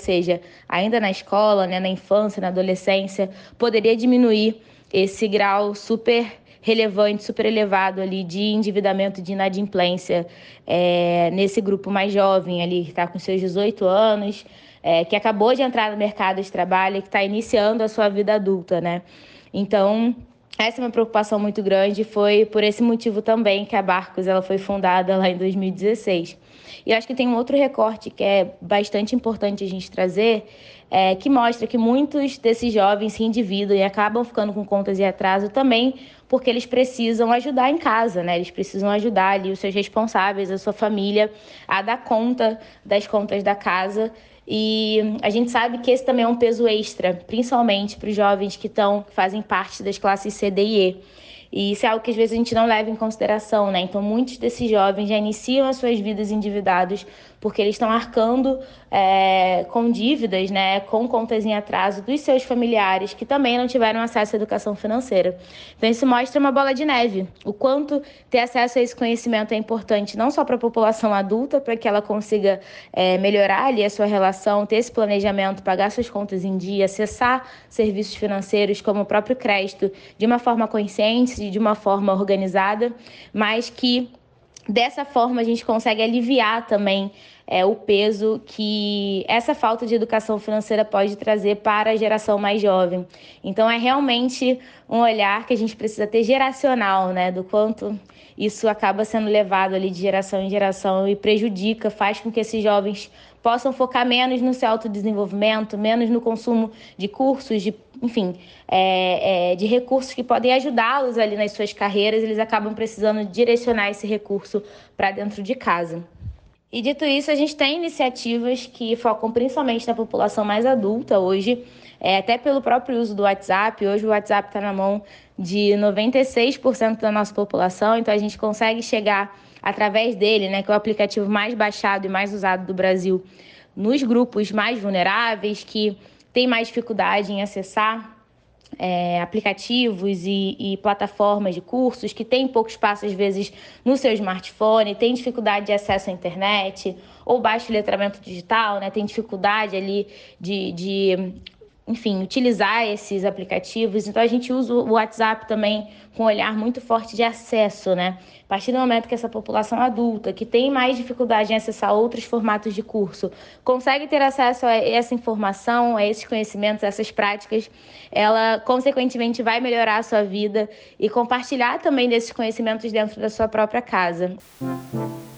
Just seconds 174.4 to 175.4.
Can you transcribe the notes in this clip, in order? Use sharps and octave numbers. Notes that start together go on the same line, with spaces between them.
C3 F3 C4 F4
C3 E3 A3 D4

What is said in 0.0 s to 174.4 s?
seja, ainda na escola, né, na infância, na adolescência, poderia diminuir esse grau super relevante, super elevado ali de endividamento, de inadimplência é, nesse grupo mais jovem ali, que está com seus 18 anos, é, que acabou de entrar no mercado de trabalho e que está iniciando a sua vida adulta, né? Então, essa é uma preocupação muito grande. Foi por esse motivo também que a Barcos ela foi fundada lá em 2016. E acho que tem um outro recorte que é bastante importante a gente trazer, é, que mostra que muitos desses jovens se endividam e acabam ficando com contas em atraso também porque eles precisam ajudar em casa, né? Eles precisam ajudar ali os seus responsáveis, a sua família, a dar conta das contas da casa e a gente sabe que esse também é um peso extra, principalmente para os jovens que estão fazem parte das classes C, D e E. E isso é algo que às vezes a gente não leva em consideração, né? Então, muitos desses jovens já iniciam as suas vidas endividados porque eles estão arcando é, com dívidas, né? Com contas em atraso dos seus familiares que também não tiveram acesso à educação financeira. Então, isso mostra uma bola de neve. O quanto ter acesso a esse conhecimento é importante, não só para a população adulta, para que ela consiga é, melhorar ali a sua relação, ter esse planejamento, pagar suas contas em dia, acessar serviços financeiros como o próprio crédito de uma forma consciente e de uma forma organizada, mas que dessa forma a gente consegue aliviar também é, o peso que essa falta de educação financeira pode trazer para a geração mais jovem. Então é realmente um olhar que a gente precisa ter geracional, né, do quanto isso acaba sendo levado ali de geração em geração e prejudica, faz com que esses jovens possam focar menos no seu autodesenvolvimento, menos no consumo de cursos, de, enfim, é, é, de recursos que podem ajudá-los ali nas suas carreiras, eles acabam precisando direcionar esse recurso para dentro de casa. E dito isso, a gente tem iniciativas que focam principalmente na população mais adulta hoje, é, até pelo próprio uso do WhatsApp. Hoje o WhatsApp está na mão de 96% da nossa população, então a gente consegue chegar através dele, né, que é o aplicativo mais baixado e mais usado do Brasil, nos grupos mais vulneráveis, que têm mais dificuldade em acessar é, aplicativos e, e, plataformas de cursos que têm pouco espaço, às vezes, no seu smartphone, tem dificuldade de acesso à internet, ou baixo letramento digital, né? Tem dificuldade ali de, de enfim, utilizar esses aplicativos. Então a gente usa o WhatsApp também com um olhar muito forte de acesso, né? A partir do momento que essa população adulta, que tem mais dificuldade em acessar outros formatos de curso, consegue ter acesso a essa informação, a esses conhecimentos, a essas práticas, ela consequentemente vai melhorar a sua vida e compartilhar também desses conhecimentos dentro da sua própria casa.